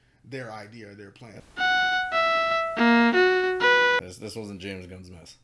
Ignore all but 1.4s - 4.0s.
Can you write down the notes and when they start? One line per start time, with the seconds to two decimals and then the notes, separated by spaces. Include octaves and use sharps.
1.58 F#5
2.13 E5
2.77 A#3
3.15 F#4
3.61 B4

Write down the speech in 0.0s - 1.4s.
their idea or their plan.